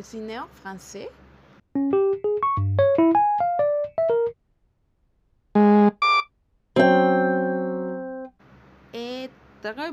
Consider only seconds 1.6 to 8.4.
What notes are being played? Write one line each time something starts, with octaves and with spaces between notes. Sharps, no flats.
C#4
G4
G#4
C#6
G2
C#5
E4
G#5
F5
D5
E5
A#4
G#3
D6
F#3 C4 C#4 G5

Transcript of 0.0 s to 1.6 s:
cinéma français